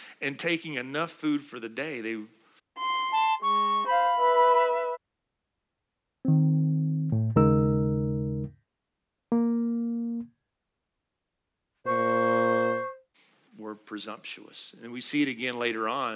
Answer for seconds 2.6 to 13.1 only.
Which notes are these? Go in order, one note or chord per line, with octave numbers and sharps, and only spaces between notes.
C6
A5
G#3 C#6
C5 F5 B5
B4 E5
D#3 C4
A2
D#2 C#3 G#3 D#4 A#4 E6
A#3
A#2 C5 C#6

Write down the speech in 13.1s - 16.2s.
were presumptuous. And we see it again later on.